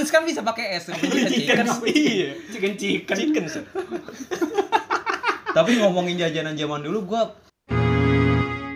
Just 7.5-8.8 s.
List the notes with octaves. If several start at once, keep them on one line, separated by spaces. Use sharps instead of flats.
E2 A#2 C#4 G#4